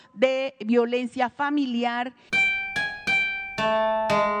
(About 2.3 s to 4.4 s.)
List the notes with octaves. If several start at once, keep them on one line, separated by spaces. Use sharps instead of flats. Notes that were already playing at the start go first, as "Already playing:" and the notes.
G5
G#5
G5
A3
G#3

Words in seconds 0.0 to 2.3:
de violencia familiar.